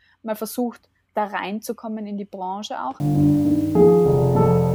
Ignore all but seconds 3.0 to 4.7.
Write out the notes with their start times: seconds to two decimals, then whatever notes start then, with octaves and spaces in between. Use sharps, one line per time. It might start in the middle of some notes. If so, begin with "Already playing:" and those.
Already playing: G1
3.15 G2
3.45 D#3
3.75 F3 G#4
4.05 F1
4.35 F2 A4